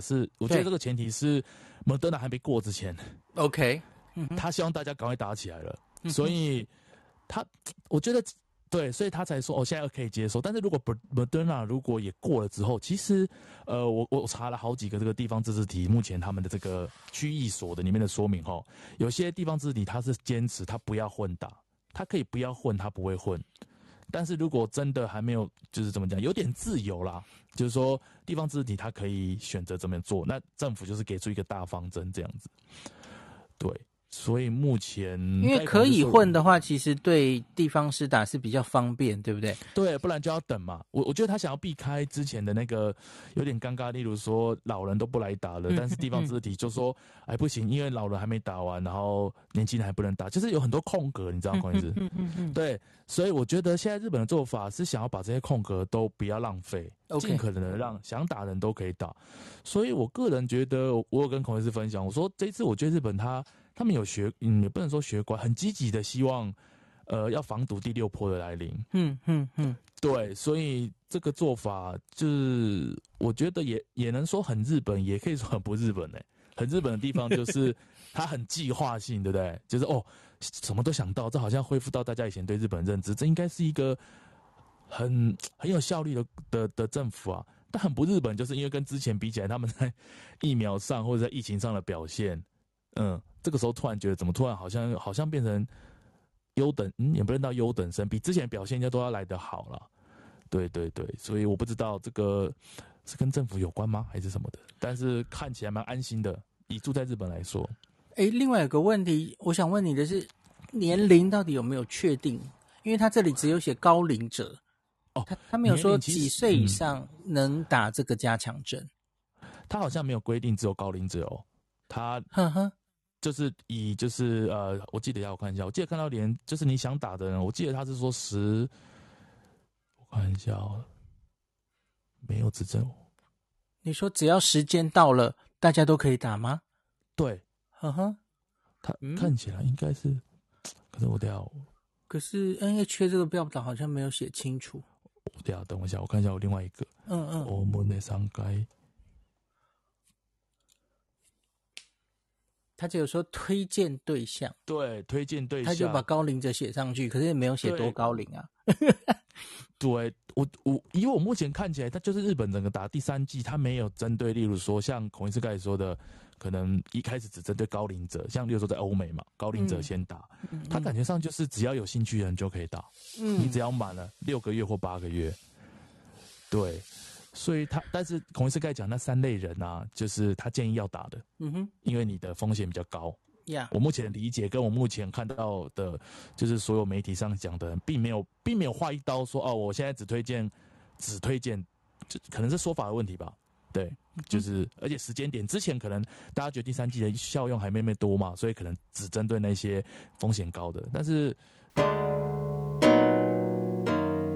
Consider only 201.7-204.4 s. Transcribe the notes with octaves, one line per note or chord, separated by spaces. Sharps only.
D2 D3 G#3 D4
A#2 F#3 B3 D#4
F#2 D#3 A#3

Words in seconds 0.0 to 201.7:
是，我觉得这个前提是 Moderna 还没过之前。OK，他希望大家赶快打起来了，所以他我觉得对，所以他才说哦，现在可以接受。但是如果 Moderna 如果也过了之后，其实 呃，我我查了好几个这个地方自治体，目前他们的这个区域所的里面的说明哈，有些地方自治体他是坚持他不要混打，他可以不要混，他不会混。但是如果真的还没有，就是怎么讲，有点自由啦，就是说地方自治体他可以选择怎么做，那政府就是给出一个大方针这样子，对。所以目前，因为可以混的话，其实对地方师打是比较方便，对不对？对，不然就要等嘛。我我觉得他想要避开之前的那个有点尴尬，例如说老人都不来打了，但是地方自治体就说，哎不行，因为老人还没打完，然后年轻人还不能打，就是有很多空格，你知道吗？孔医师，嗯嗯嗯，对，所以我觉得现在日本的做法是想要把这些空格都不要浪费，尽可能的让想打的人都可以打。所以我个人觉得，我有跟孔医师分享，我说这一次我觉得日本他。他们有学，嗯，也不能说学乖，很积极的希望，呃，要防堵第六波的来临。嗯嗯嗯，对，所以这个做法就是，我觉得也也能说很日本，也可以说很不日本呢、欸。很日本的地方就是，它很计划性，对不对？就是哦，什么都想到，这好像恢复到大家以前对日本认知，这应该是一个很很有效率的的的政府啊。但很不日本，就是因为跟之前比起来，他们在疫苗上或者在疫情上的表现，嗯。这个时候突然觉得，怎么突然好像好像变成优等，嗯，也不能到优等生，比之前表现应该都要来得好了。对对对，所以我不知道这个是跟政府有关吗，还是什么的？但是看起来蛮安心的，以住在日本来说。哎，另外有个问题，我想问你的是，年龄到底有没有确定？因为他这里只有写高龄者，哦，他他没有说几岁以上能打这个加强针，嗯，他好像没有规定只有高龄者哦，他呵呵。就是以就是呃，我记得要我看一下，我记得看到连就是你想打的人，我记得他是说十，我看一下哦，没有指证。你说只要时间到了，大家都可以打吗？对，呵呵，他看起来应该是，嗯、可是我等下，可是 NHK 这个标榜好像没有写清楚。我等下等我一下，我看一下我另外一个，嗯嗯，我们的上该。他只有说推荐对象，对，推荐对象，他就把高龄者写上去，可是也没有写多高龄啊。对，我我以我目前看起来，他就是日本整个打第三季，他没有针对，例如说像孔医师刚才说的，可能一开始只针对高龄者，像例如说在欧美嘛，高龄者先打，嗯、他感觉上就是只要有兴趣的人就可以打，嗯，你只要满了六个月或八个月，对。所以他，但是孔医师刚才讲那三类人啊，就是他建议要打的，嗯哼，因为你的风险比较高。呀，我目前的理解跟我目前看到的，就是所有媒体上讲的，并没有，并没有划一刀说哦，我现在只推荐，只推荐，这可能是说法的问题吧。对，就是而且时间点之前可能大家觉得第三季的效用还没那么多嘛，所以可能只针对那些风险高的，但是